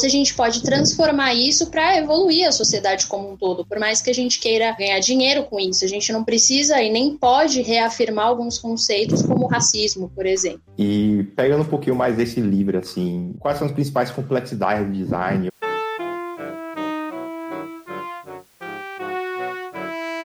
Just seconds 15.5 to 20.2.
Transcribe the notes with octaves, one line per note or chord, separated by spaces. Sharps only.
F#2 D#3 F#3 A4
G#2 E3 F4
G2 D3 F3 E4
G2 D#3 F#3 D#4
B2 F#3 E4
G2 D#3 F#3
G2 D3 F#3 F4
F#2 D3 F#3
G#2 F3 G4
G#2 F3 F#4
B2 F#3
F#2 D3 F#3 E4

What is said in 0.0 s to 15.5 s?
se a gente pode transformar isso para evoluir a sociedade como um todo. Por mais que a gente queira ganhar dinheiro com isso, a gente não precisa e nem pode reafirmar alguns conceitos como racismo, por exemplo. E pegando um pouquinho mais desse livro, assim, quais são as principais complexidades do design,